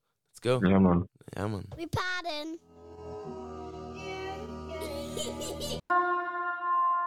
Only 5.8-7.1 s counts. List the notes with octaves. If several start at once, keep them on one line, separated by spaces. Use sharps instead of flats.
F4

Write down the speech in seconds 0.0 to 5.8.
Let's go. Ja, Mann. Ja, Mann. We pardon.